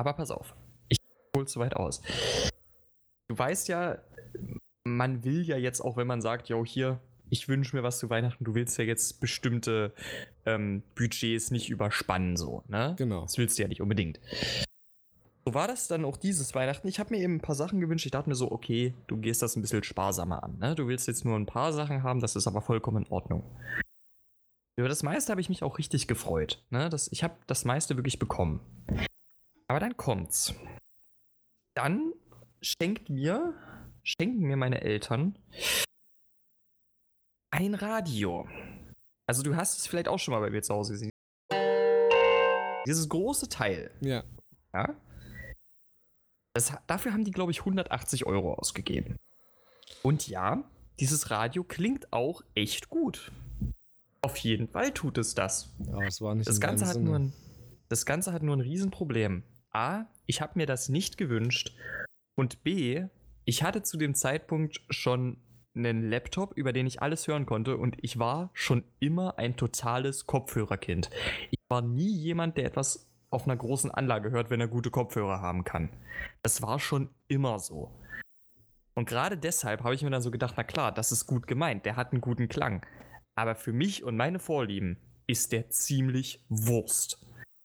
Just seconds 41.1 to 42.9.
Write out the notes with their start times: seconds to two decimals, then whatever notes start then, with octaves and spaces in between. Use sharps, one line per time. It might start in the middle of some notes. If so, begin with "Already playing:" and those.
41.51 G3 A#4
42.11 C5 F#5 A5 A#5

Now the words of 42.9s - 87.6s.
Dieses große Teil. Ja. Ja. Das, dafür haben die, glaube ich, 180 Euro ausgegeben. Und ja, dieses Radio klingt auch echt gut. Auf jeden Fall tut es das. Ja, es war nicht das Ganze hat nur ein, Das Ganze hat nur ein Riesenproblem. A, ich habe mir das nicht gewünscht. Und B, ich hatte zu dem Zeitpunkt schon einen Laptop, über den ich alles hören konnte und ich war schon immer ein totales Kopfhörerkind. Ich war nie jemand, der etwas auf einer großen Anlage hört, wenn er gute Kopfhörer haben kann. Das war schon immer so. Und gerade deshalb habe ich mir dann so gedacht, na klar, das ist gut gemeint, der hat einen guten Klang. Aber für mich und meine Vorlieben ist der ziemlich Wurst.